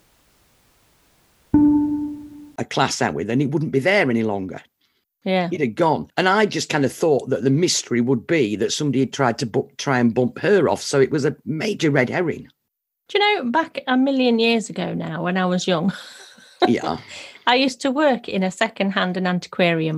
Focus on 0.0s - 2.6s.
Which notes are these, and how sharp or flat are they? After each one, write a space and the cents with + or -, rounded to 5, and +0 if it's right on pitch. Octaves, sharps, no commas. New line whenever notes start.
D4 +5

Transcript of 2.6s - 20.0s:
a class out with, and it wouldn't be there any longer. Yeah. He'd have gone. And I just kind of thought that the mystery would be that somebody had tried to book, try and bump her off. So it was a major red herring. Do you know, back a million years ago now, when I was young, yeah. I used to work in a second-hand and antiquarian